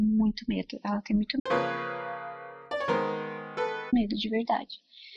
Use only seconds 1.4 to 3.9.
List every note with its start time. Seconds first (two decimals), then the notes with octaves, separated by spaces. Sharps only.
1.45 C5
1.50 C#3 F3 A#3 B4 C#5
2.71 D5
2.80 C#5
2.88 D#3 G#3 B3 A#4 C5
3.57 A4 B4